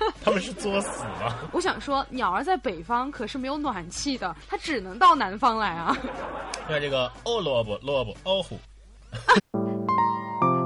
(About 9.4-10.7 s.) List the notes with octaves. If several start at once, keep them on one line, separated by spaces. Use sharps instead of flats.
A2 G3
C6
A#5
C3 F3 D6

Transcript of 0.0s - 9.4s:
他们是作死吗？我想说鸟儿在北方可是没有暖气的，它只能到南方来啊。看这个哦萝卜萝卜哦虎，